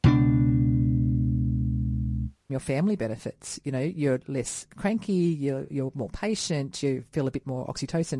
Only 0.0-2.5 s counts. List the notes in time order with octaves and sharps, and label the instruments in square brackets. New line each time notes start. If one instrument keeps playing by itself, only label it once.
[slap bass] C#2 B2 C#4 D4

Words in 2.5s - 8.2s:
your family benefits. You know, you're less cranky, you're, you're more patient, you feel a bit more oxytocin,